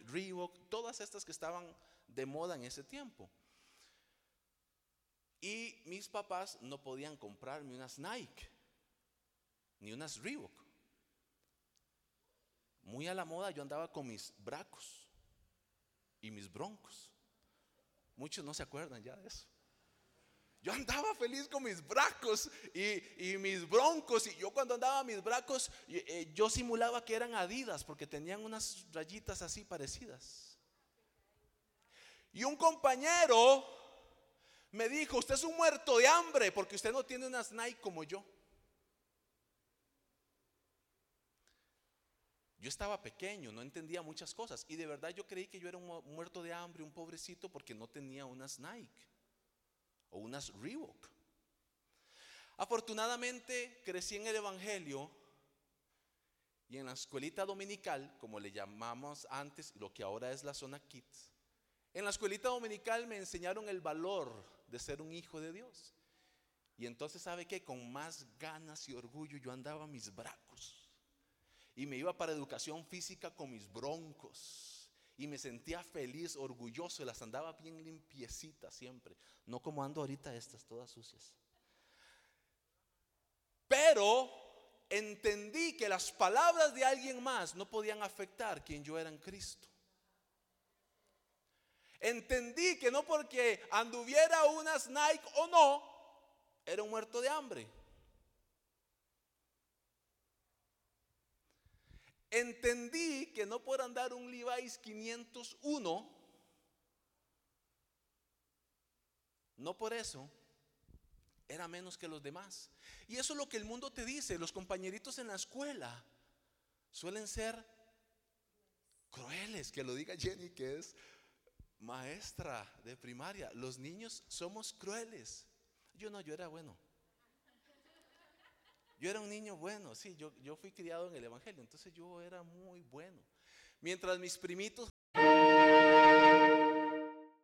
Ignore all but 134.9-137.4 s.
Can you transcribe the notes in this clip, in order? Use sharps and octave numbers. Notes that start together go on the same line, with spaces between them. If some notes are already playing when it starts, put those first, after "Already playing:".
D#4 A#4